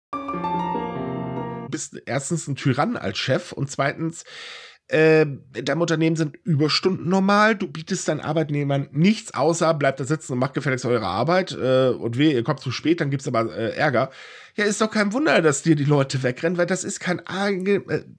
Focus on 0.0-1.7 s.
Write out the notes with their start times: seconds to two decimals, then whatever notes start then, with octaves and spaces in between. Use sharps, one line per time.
0.13 C#4 D6
0.28 D6
0.33 F3
0.44 A5
0.54 F3
0.59 A#5
0.75 A#3
0.95 C3
1.16 F3
1.36 A#3 A#5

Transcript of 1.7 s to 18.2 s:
bist erstens ein Tyrann als Chef und zweitens, äh, in deinem Unternehmen sind Überstunden normal. Du bietest deinen Arbeitnehmern nichts außer, bleibt da sitzen und macht gefälligst eure Arbeit. Äh, und weh, ihr kommt zu spät, dann gibt's aber äh, Ärger. Ja, ist doch kein Wunder, dass dir die Leute wegrennen, weil das ist kein, äh,